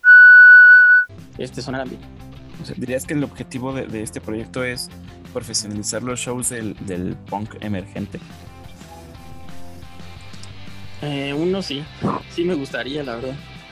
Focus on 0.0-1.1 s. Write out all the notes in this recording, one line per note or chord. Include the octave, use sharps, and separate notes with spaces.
F#6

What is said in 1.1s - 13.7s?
este, sonaran bien. O sea, dirías que el objetivo de, de, este proyecto es profesionalizar los shows del, del punk emergente. Eh, uno sí, sí me gustaría, la verdad.